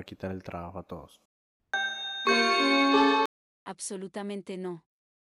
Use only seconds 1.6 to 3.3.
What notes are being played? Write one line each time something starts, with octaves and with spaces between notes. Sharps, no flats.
G5 G6
A#3 F4 G4 C#6 G6 C#7
C#4
G#4 A4